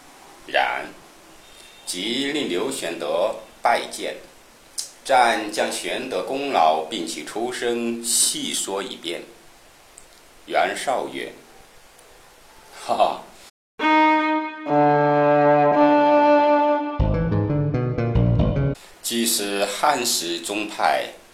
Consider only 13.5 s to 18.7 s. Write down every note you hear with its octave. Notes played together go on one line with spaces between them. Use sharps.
D#4
D3
D4
G#1
E3
G#2
D3
B2
A#2
A#1
G1
C#3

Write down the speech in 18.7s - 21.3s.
既是汉室宗派，